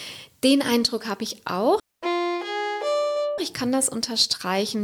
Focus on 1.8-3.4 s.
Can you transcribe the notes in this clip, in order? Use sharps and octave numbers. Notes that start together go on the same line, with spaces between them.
F4
G#4
D5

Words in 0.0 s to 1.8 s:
Den Eindruck habe ich auch.